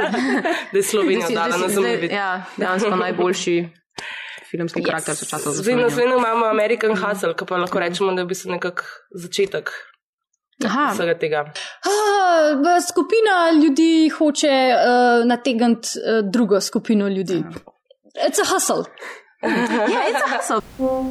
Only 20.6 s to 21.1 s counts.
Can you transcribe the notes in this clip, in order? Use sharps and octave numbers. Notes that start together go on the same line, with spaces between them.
C4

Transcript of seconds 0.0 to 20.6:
Da je Slovenija Zdaj si- dala zdaj na zdaj- Ja, dejansko najboljši filmski Yes. karakter so časov za Zdaj na Slovenijo. Slovenijo imamo American Hustle, ki pa lahko rečemo, da je v bistvu nekak začetek Aha, vsega tega. Ah, skupina ljudi hoče uh, nategniti uh, drugo skupino ljudi. It's a hustle. Ja, to so.